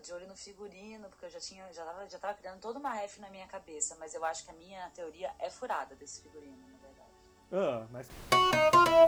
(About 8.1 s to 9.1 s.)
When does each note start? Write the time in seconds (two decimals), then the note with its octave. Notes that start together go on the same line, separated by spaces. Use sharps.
8.32 F#4
8.53 D#4
8.73 F4
8.86 E4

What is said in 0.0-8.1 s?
de olho no figurino, porque eu já tinha, já tava, já tava criando toda uma ref na minha cabeça, mas eu acho que a minha teoria é furada desse figurino, na verdade. Ah, mas